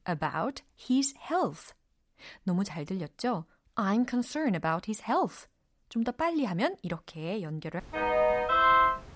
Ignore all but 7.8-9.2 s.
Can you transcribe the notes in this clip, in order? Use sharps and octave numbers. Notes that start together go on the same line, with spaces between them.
G#3 B3 D#4
E4 C5 E5 C6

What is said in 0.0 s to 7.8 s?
about his health. 너무 잘 들렸죠? I'm concerned about his health. 좀더 빨리 하면 이렇게 연결을